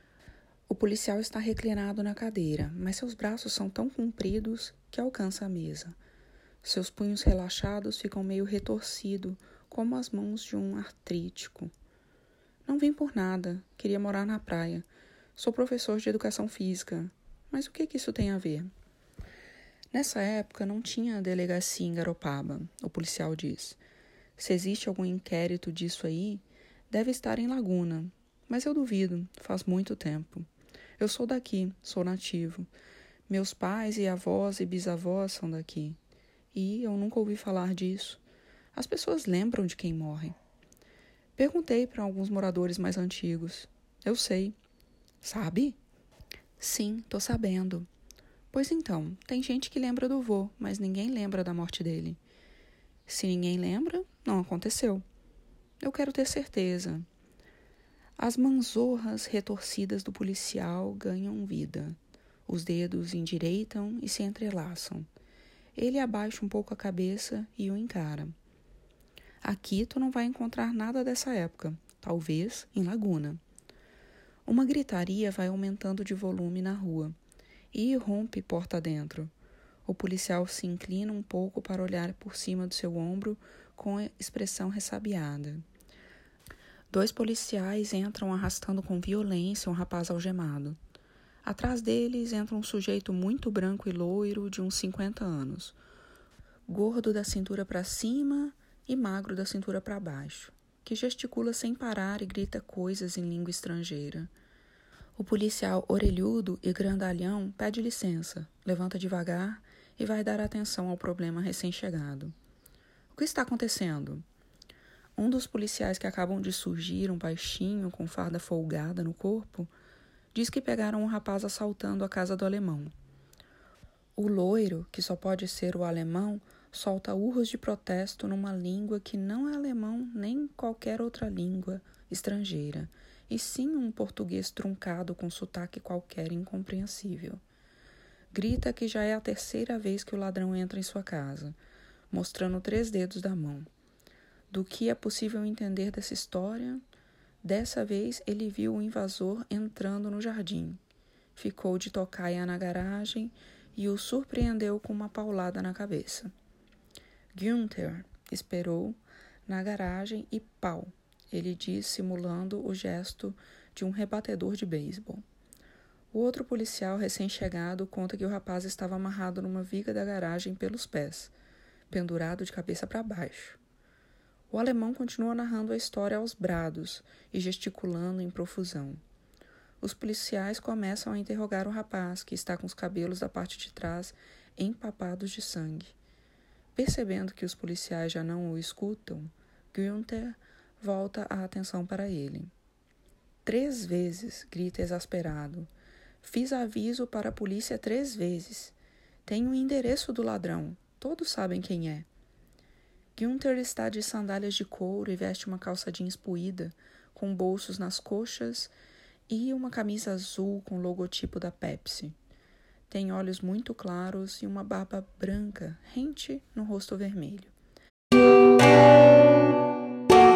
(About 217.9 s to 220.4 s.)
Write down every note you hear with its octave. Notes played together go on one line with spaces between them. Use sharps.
B3 G4
B2 C#4 D4
A#3 F#4 A4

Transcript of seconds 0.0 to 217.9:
O policial está reclinado na cadeira, mas seus braços são tão compridos que alcança a mesa. Seus punhos relaxados ficam meio retorcidos, como as mãos de um artrítico. Não vim por nada, queria morar na praia. Sou professor de educação física. Mas o que, que isso tem a ver? Nessa época não tinha delegacia em Garopaba, o policial diz. Se existe algum inquérito disso aí, deve estar em Laguna. Mas eu duvido, faz muito tempo. Eu sou daqui, sou nativo. Meus pais e avós e bisavós são daqui. E eu nunca ouvi falar disso. As pessoas lembram de quem morre. Perguntei para alguns moradores mais antigos. Eu sei. Sabe? Sim, tô sabendo. Pois então, tem gente que lembra do vô, mas ninguém lembra da morte dele. Se ninguém lembra, não aconteceu. Eu quero ter certeza. As manzorras retorcidas do policial ganham vida. Os dedos endireitam e se entrelaçam. Ele abaixa um pouco a cabeça e o encara. Aqui tu não vai encontrar nada dessa época, talvez em Laguna. Uma gritaria vai aumentando de volume na rua e rompe porta dentro. O policial se inclina um pouco para olhar por cima do seu ombro com expressão ressabiada. Dois policiais entram arrastando com violência um rapaz algemado. Atrás deles entra um sujeito muito branco e loiro de uns 50 anos, gordo da cintura para cima e magro da cintura para baixo, que gesticula sem parar e grita coisas em língua estrangeira. O policial orelhudo e grandalhão pede licença, levanta devagar e vai dar atenção ao problema recém-chegado. O que está acontecendo? Um dos policiais que acabam de surgir, um baixinho com farda folgada no corpo, diz que pegaram um rapaz assaltando a casa do alemão. O loiro, que só pode ser o alemão, solta urros de protesto numa língua que não é alemão nem qualquer outra língua estrangeira, e sim um português truncado com sotaque qualquer incompreensível. grita que já é a terceira vez que o ladrão entra em sua casa, mostrando três dedos da mão. Do que é possível entender dessa história, dessa vez ele viu o invasor entrando no jardim. Ficou de tocaia na garagem e o surpreendeu com uma paulada na cabeça. Günther esperou na garagem e pau, ele disse simulando o gesto de um rebatedor de beisebol. O outro policial recém-chegado conta que o rapaz estava amarrado numa viga da garagem pelos pés, pendurado de cabeça para baixo. O alemão continua narrando a história aos brados e gesticulando em profusão. Os policiais começam a interrogar o rapaz, que está com os cabelos da parte de trás empapados de sangue. Percebendo que os policiais já não o escutam, Günther volta a atenção para ele. Três vezes, grita exasperado. Fiz aviso para a polícia três vezes. Tenho o endereço do ladrão. Todos sabem quem é. Günther está de sandálias de couro e veste uma calça jeans puída, com bolsos nas coxas e uma camisa azul com logotipo da Pepsi. Tem olhos muito claros e uma barba branca, rente no rosto vermelho.